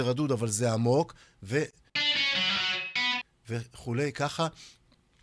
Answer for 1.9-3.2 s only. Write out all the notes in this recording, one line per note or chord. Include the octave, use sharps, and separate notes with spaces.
D4
C#4
F#3
G3
F#3
B3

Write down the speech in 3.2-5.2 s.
וכולי, ככה,